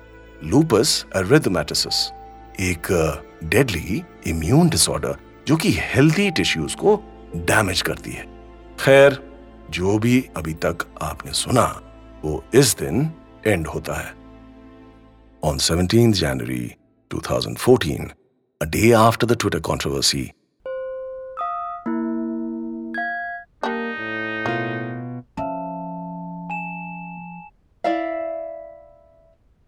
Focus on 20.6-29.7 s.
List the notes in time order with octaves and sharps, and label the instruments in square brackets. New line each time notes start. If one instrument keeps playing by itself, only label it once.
[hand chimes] C5
F5 D#6 E6
A#3 E4
F5 G#6
[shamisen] G3 D4 [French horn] A#3 [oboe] D#4
[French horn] A2
[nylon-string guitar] B2 F4 [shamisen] A#3
[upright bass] F3 [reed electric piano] C#4 E5 F5 [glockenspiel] A5
[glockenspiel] G#5 E7
[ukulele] E4 D5 E5 F5